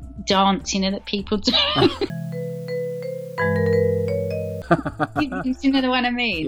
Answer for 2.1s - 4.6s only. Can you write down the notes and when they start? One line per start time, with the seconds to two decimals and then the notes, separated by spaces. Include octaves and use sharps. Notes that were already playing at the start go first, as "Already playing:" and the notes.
Already playing: C3 E3 G#3
2.32 B4
2.68 B4
3.02 C5
3.38 G2 E3 G#3 B4
3.56 A#4
3.66 A#4
3.73 B4
4.08 C#5
4.31 D#5